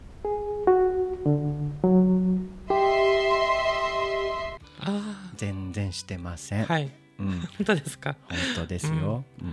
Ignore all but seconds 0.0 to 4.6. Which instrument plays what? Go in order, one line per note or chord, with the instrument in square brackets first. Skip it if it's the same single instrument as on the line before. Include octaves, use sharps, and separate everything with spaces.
[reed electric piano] G#4
F#4
D3
F#3
[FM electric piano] G4 [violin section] D#5 E5 C6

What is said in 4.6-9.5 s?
あ全然してません。あはい。うん、本当ですか？本当ですよ。